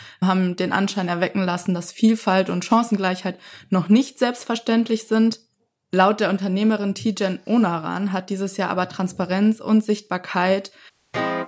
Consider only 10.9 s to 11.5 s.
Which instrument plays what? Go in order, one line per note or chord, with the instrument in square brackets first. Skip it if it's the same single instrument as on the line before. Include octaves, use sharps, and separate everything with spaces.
[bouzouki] F3 G#3 C4 E4